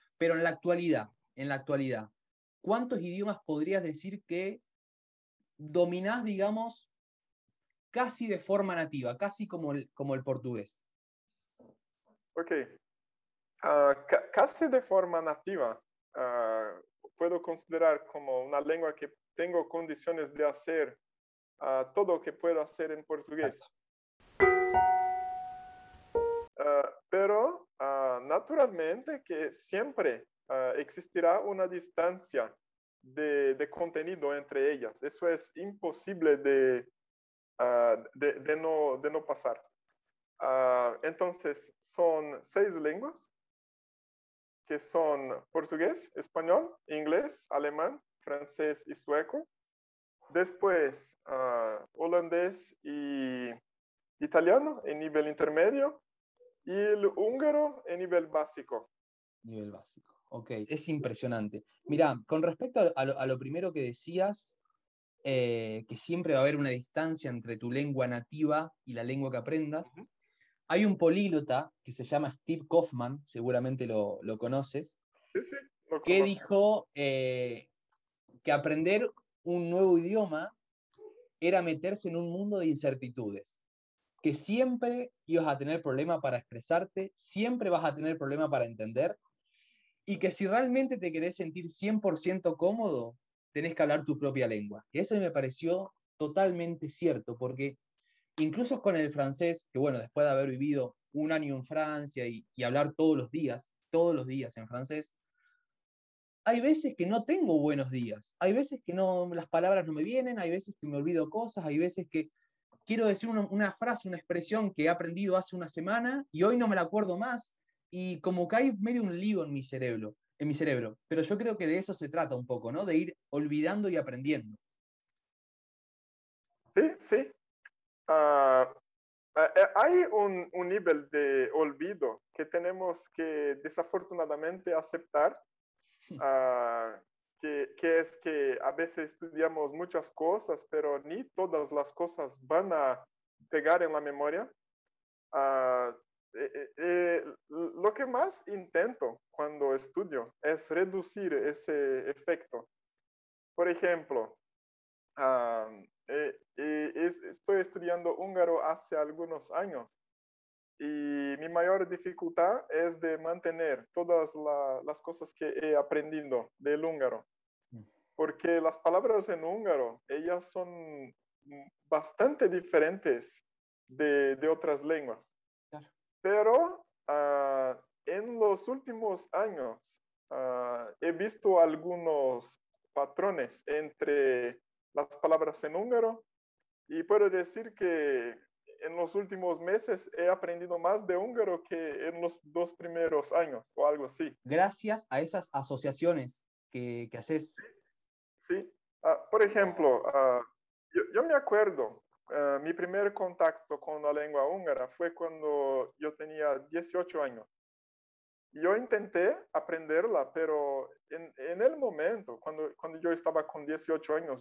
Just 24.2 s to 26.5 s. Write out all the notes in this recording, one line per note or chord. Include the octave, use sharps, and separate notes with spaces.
F#4 G4 A#4 D#6 B6
F#5 A#5
A#4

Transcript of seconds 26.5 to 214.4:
pero naturalmente que siempre existirá una distancia de, de, contenido entre ellas. Eso es imposible de, de, de, no, de no pasar. entonces, son seis lenguas que son portugués, español, inglés, alemán, francés y sueco. Después, uh, holandés y italiano en nivel intermedio y el húngaro en nivel básico. Nivel básico, ok, es impresionante. Mira, con respecto a lo, primero que decías, eh, que siempre va a haber una distancia entre tu lengua nativa y la lengua que aprendas, hay un políglota que se llama Steve Kaufman, seguramente lo, conoces, que dijo eh, que aprender un nuevo idioma era meterse en un mundo de incertitudes, que siempre ibas a tener problema para expresarte, siempre vas a tener problema para entender, y que si realmente te querés sentir 100% cómodo, tenés que hablar tu propia lengua. Y eso me pareció totalmente cierto, porque incluso con el francés, que bueno, después de haber vivido un año en Francia y hablar todos los días, todos los días en francés, hay veces que no tengo buenos días, hay veces que no, las palabras no me vienen, hay veces que me olvido cosas, hay veces que quiero decir una, frase, una expresión que he aprendido hace una semana y hoy no me la acuerdo más y como que hay medio un lío en mi cerebro, en mi cerebro. Pero yo creo que de eso se trata un poco, ¿no? De ir olvidando y aprendiendo. Sí, sí. Eh, hay un, un nivel de olvido que tenemos que desafortunadamente aceptar Ah, que, que, es que a veces estudiamos muchas cosas, pero ni todas las cosas van a pegar en la memoria. Uh, lo que más intento cuando estudio es reducir ese efecto. Por ejemplo, estoy estudiando húngaro hace algunos años y mi mayor dificultad es de mantener todas las cosas que he aprendido del húngaro. Mm. Porque las palabras en húngaro, ellas son bastante diferentes de, otras lenguas. Pero ah, en los últimos años ah, he visto algunos patrones entre las palabras en húngaro y puedo decir que en los últimos meses he aprendido más de húngaro que en los dos primeros años o algo así. Gracias a esas asociaciones que, que haces. Sí, ah, por ejemplo, ah, yo, me acuerdo, ah, mi primer contacto con la lengua húngara fue cuando yo tenía 18 años. Yo intenté aprenderla, pero en, en el momento, cuando, cuando yo estaba con 18 años,